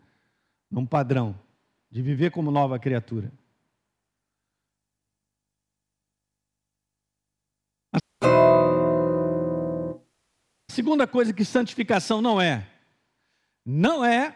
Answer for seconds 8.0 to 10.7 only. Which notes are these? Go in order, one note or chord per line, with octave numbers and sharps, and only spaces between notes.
E2 B2 E3 F#3 D#4 C5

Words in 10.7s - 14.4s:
segunda coisa que santificação não é, não é